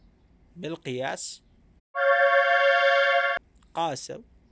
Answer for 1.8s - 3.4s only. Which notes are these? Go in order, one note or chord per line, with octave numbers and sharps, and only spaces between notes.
C#5 F5 G6 A6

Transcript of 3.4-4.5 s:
قاسوا